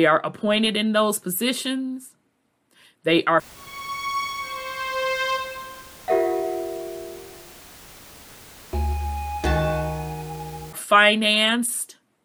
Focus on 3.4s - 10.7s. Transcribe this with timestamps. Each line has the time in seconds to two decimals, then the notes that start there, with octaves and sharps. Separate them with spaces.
3.55 C#6
4.39 C5
6.08 F4 G4 A#4 E5 F#5
8.73 D2 G#5
9.44 C#2 D#3 F#4 A5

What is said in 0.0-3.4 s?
are appointed in those positions. They are